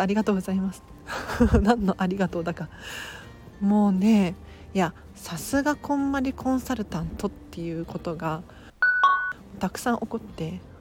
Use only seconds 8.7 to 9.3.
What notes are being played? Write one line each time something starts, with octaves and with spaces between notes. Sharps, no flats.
F#6
C#6